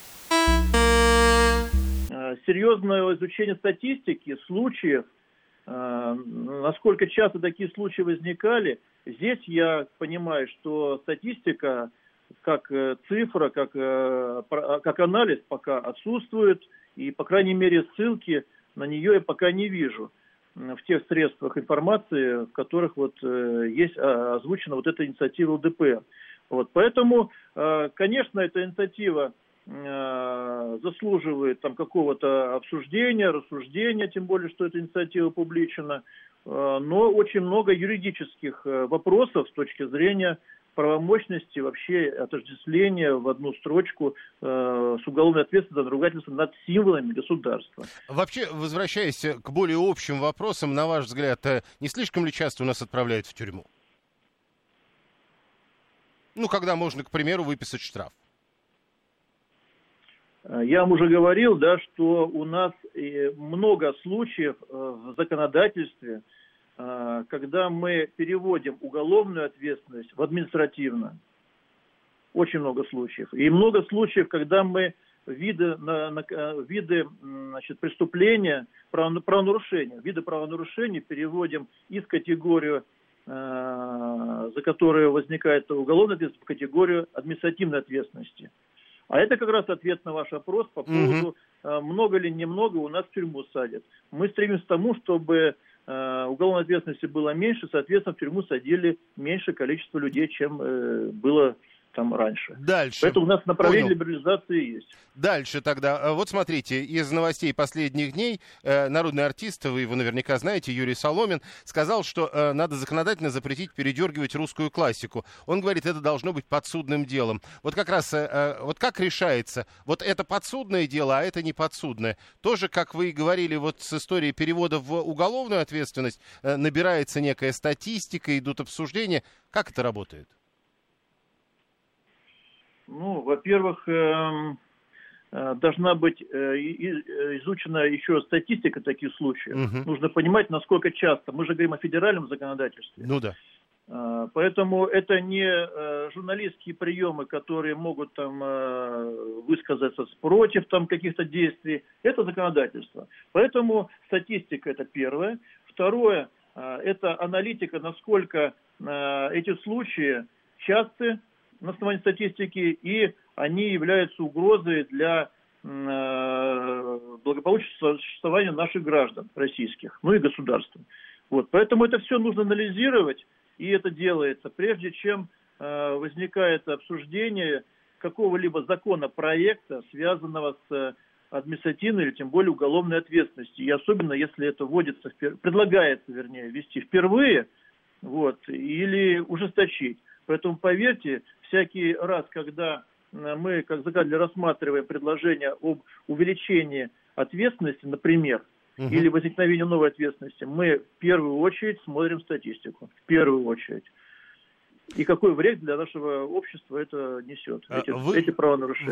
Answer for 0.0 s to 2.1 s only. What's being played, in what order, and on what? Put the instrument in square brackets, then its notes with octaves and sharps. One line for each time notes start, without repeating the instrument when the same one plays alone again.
[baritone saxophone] E4
[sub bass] B1
[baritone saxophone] A#3
[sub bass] C2